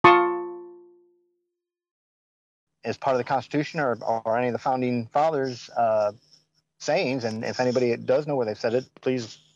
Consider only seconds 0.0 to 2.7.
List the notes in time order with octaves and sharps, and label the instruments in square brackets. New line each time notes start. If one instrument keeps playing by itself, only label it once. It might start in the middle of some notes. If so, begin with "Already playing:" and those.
[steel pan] F4 A5 C6 C#6 D#6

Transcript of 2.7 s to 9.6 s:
as part of the Constitution or, or any of the founding fathers' uh, sayings. And if anybody does know where they've said it, please